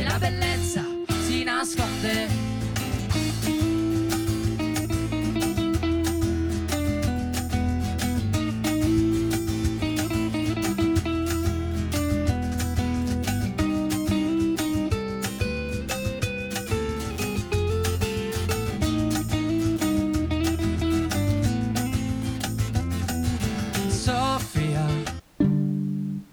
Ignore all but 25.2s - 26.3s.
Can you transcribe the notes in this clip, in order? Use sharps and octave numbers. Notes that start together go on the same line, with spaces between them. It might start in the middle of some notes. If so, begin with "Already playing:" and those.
D3 G3 D4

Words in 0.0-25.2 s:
la bellezza nasconde. Sofia,